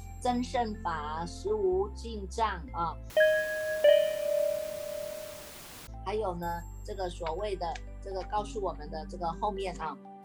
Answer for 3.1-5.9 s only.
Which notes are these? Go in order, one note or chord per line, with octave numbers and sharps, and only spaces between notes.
D#5 G#6
D5 D#5